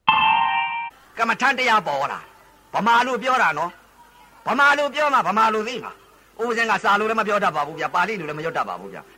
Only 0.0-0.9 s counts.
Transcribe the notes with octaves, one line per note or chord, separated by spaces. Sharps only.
A5 C6
G5 A#5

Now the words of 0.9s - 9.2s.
ကမ္မထန်တရားပေါ်လာဗမာလိုပြောတာနော်ဗမာလိုပြောမှဗမာလိုသိမှာဦးစင်ကစာလိုလည်းမပြောတတ်ပါဘူးဗျာပါဠိလိုလည်းမရွတ်တတ်ပါဘူးဗျာ